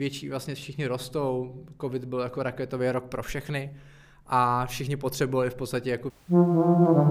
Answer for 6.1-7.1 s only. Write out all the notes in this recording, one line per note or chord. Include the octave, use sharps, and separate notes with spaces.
F3
E3
F3
F3
E3
D3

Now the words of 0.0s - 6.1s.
větší, vlastně všichni rostou, covid byl jako raketový rok pro všechny a všichni potřebovali v podstatě jako